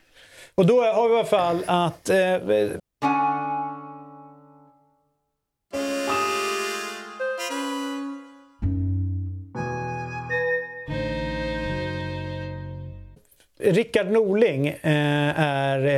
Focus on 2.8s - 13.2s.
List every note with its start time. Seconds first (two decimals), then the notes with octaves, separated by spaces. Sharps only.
3.02 D3 C#4 F#5 G#5
5.73 G#3 A3 C#4 F4
6.07 G4 G#5 D#6 E7
7.20 C5
7.39 F4 B5
7.50 C#4 B4
8.62 F#2 D#4
9.55 E2 B2 G#5
10.30 B4 A#6
10.88 A1 D3 D#4 C5
11.66 F#1 F#3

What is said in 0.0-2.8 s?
Och då har vi i alla fall att eh,